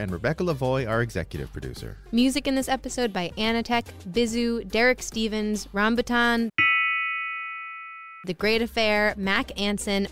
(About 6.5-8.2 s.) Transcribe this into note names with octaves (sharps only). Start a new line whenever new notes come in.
E6 B6 C#7 D#7 F7 F#7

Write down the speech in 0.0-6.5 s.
and Rebecca Lavoie, our executive producer. Music in this episode by Anitek, Bisou, Derek Stevens, Rambutan,